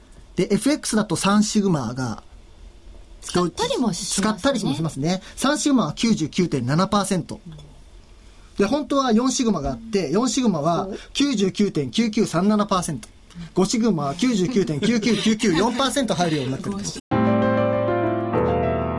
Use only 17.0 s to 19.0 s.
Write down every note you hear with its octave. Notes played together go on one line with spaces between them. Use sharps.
A2 G3 C4
D5
C5
D5
D5
F4
E4
E2 B2 G3 B3 A4
F5
E5